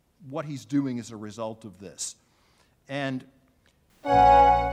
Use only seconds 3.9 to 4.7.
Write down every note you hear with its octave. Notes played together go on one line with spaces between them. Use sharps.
A#1 C#4 B4 F#5 G#5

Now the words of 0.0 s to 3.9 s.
what he's doing as a result of this. And